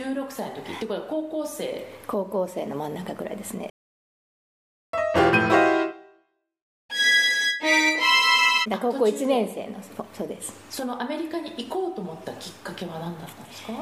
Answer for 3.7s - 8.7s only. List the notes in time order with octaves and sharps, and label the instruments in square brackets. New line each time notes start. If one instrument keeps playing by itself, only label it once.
[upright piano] D#5 E5
E1 E3 F4 G4
F1 A2 G6 D#7
E4 F#4 G4 C5 D#5 F5
[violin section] G#6 B6
D#4 B6 D7
B5 C6 E6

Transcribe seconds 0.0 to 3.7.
16歳の時。ってこれは高校生？高校生の真ん中ぐらいですね。